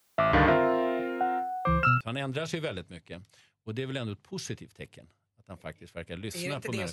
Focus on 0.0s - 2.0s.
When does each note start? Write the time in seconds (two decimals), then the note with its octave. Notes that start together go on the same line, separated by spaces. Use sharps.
0.18 A1 E5 D6
0.33 C#2 G2 D3 D#3 F5 A6
0.48 C4 F4 A#4 E5
1.21 F#5
1.65 C#2 E3 C5 D6
1.83 B2 E6 F6 E7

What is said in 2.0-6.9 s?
Så han ändrar sig väldigt mycket. Och det är väl ändå ett positivt tecken. Att han faktiskt verkar lyssna är det inte på det människor.